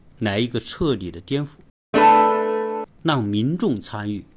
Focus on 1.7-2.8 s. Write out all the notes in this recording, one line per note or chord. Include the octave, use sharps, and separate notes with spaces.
A3 D4 A4 B4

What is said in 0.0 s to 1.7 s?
来一个彻底的颠覆，